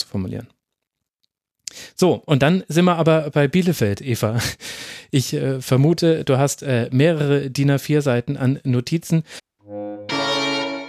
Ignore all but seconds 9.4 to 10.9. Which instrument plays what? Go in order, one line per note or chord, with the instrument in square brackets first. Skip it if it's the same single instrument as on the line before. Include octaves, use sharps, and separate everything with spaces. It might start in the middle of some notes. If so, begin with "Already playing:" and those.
[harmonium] G#2
[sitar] A2 C#3 A3 [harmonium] C#4 E4 [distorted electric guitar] A#4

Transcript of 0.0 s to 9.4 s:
formulieren. So, und dann sind wir aber bei Bielefeld, Eva. Ich äh, vermute, du hast äh, mehrere DIN A4-Seiten an Notizen.